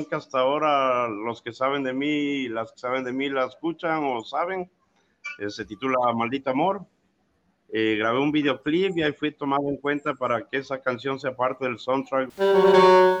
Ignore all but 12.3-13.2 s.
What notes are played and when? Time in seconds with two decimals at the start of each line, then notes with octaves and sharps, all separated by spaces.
12.39 G3
12.54 F#3
12.64 G3
12.73 F#3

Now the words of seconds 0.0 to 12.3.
que hasta ahora los que saben de mí, las que saben de mí la escuchan o saben. Eh, se titula Maldito Amor. Eh, grabé un videoclip y ahí fui tomado en cuenta para que esa canción sea parte del soundtrack